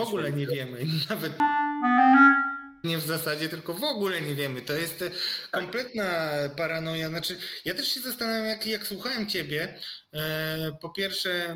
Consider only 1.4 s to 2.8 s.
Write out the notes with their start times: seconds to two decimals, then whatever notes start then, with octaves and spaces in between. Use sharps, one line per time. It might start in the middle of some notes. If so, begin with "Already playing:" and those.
Already playing: D4
1.83 B3
1.98 C4
2.14 C#4